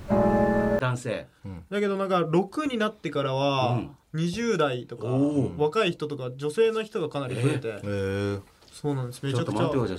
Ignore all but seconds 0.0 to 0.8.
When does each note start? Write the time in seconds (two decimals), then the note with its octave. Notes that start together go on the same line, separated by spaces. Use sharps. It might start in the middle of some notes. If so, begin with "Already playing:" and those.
0.09 B1 A2 G#3 D5